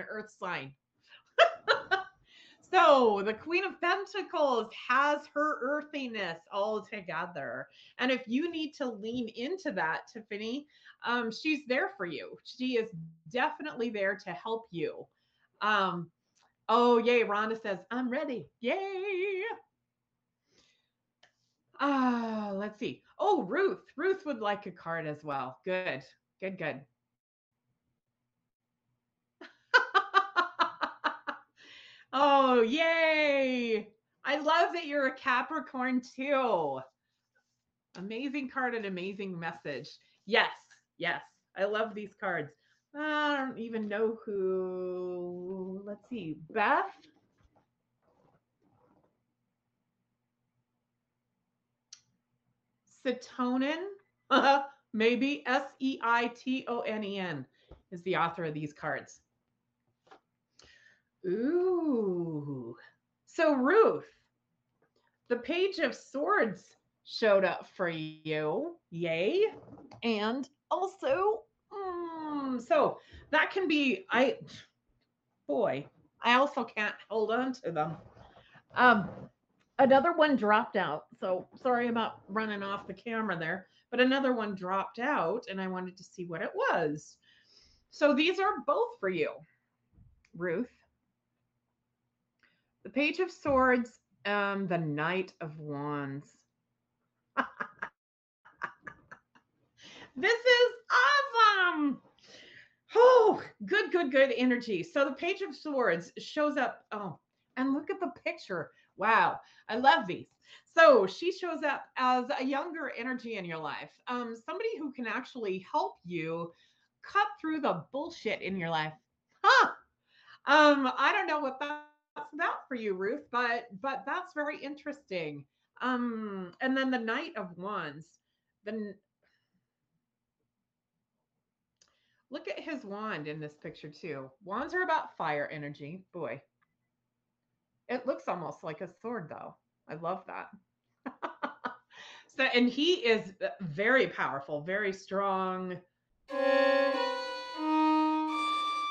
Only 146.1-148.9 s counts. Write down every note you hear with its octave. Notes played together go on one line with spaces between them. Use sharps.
C4 C#4
B4
D#4
D6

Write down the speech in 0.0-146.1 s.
earth sign. So the Queen of Pentacles has her earthiness all together. And if you need to lean into that, Tiffany, um, she's there for you. She is definitely there to help you. Um, oh, yay. Rhonda says, I'm ready. Yay. Uh, let's see. Oh, Ruth. Ruth would like a card as well. Good. Good, good. Oh, yay! I love that you're a Capricorn too. Amazing card and amazing message. Yes, yes. I love these cards. I don't even know who. Let's see. Beth. Seitonen, maybe S E I T O N E N is the author of these cards. Ooh. So, Ruth, the Page of Swords showed up for you. Yay. And also, mm, so that can be, I, boy, I also can't hold on to them. Um, another one dropped out. So sorry about running off the camera there, but another one dropped out and I wanted to see what it was. So these are both for you, Ruth the Page of Swords, um, the Knight of Wands. this is awesome. Oh, good, good, good energy. So the Page of Swords shows up. Oh, and look at the picture. Wow, I love these. So she shows up as a younger energy in your life, um, somebody who can actually help you cut through the bullshit in your life. Huh? Um, I don't know what that's about for you, Ruth, but but that's very interesting. Um, and then the Knight of Wands. The look at his wand in this picture too. Wands are about fire energy. Boy, it looks almost like a sword, though. I love that. so, and he is very powerful, very strong.